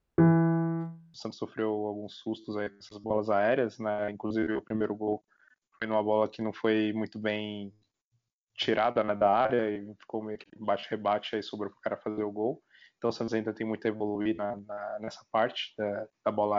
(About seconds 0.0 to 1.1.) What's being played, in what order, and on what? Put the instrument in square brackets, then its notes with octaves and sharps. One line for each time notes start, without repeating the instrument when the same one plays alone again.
[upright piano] E3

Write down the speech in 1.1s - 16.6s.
O Santos sofreu alguns sustos aí com essas bolas aéreas, né? Inclusive o primeiro gol foi numa bola que não foi muito bem tirada né, da área e ficou meio que bate-rebate aí sobre o cara fazer o gol. Então o Santos ainda tem muito a evoluir na, na, nessa parte da, da, bola